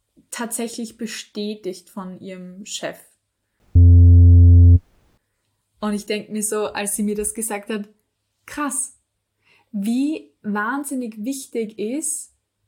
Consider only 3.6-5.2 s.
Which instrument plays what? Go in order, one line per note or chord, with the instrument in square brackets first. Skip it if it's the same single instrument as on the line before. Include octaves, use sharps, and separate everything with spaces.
[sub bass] F2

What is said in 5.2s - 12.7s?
Und ich denke mir so, als sie mir das gesagt hat, krass, wie wahnsinnig wichtig ist